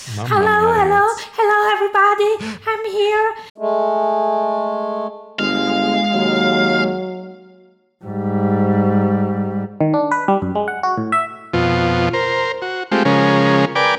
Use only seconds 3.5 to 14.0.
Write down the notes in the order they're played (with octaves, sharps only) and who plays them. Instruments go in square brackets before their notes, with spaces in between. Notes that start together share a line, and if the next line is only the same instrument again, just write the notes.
[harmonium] G#3 A3
[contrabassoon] G1 [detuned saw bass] G#3 [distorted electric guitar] F5
[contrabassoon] D#2 [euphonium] F#3
[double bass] G#2 G3
[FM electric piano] D#3
D4
B4
G3
F#2
G#3
F#5
F#4
A2
E5
[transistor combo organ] F2 B2 F4
A#4 C5
F#4
G#3 A3 C4 F4 G4
C#3 F3 G#3 C#4 A#4
A#4 B4 D5 G5 G#5 D6